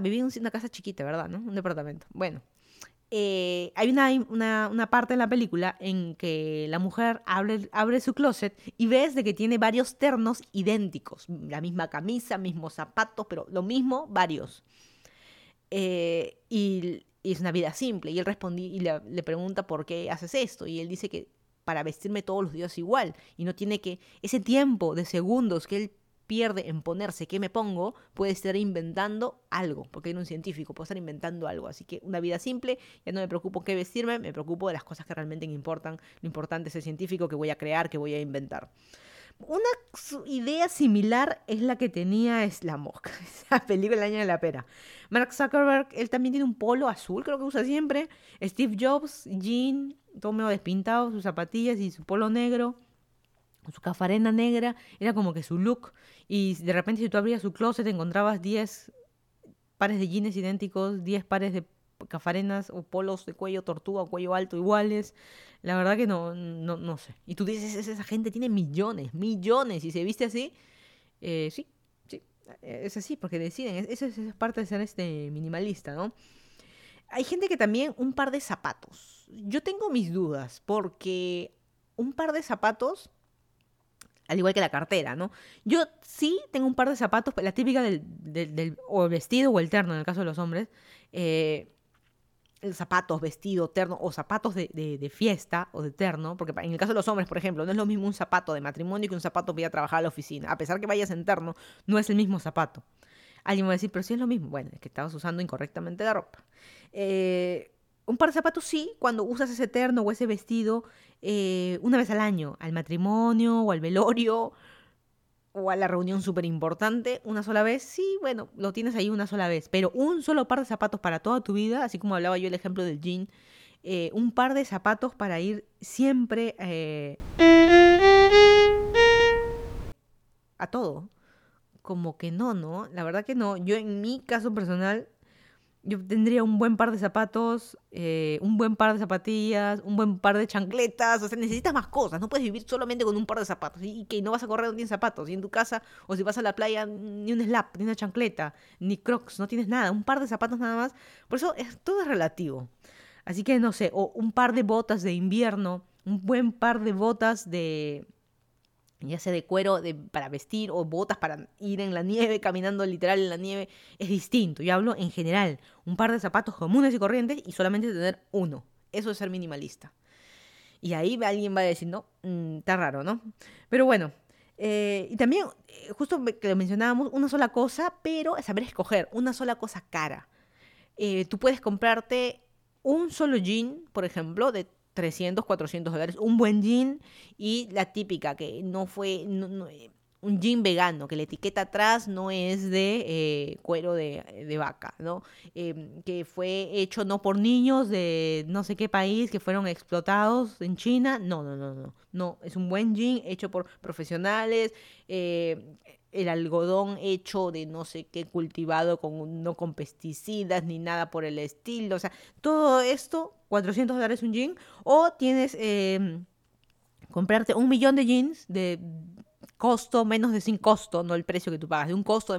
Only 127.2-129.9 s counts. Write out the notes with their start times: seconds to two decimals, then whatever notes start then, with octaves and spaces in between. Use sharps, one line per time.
127.39 E4
127.70 F4
128.01 G4
128.32 G#4
128.95 A#4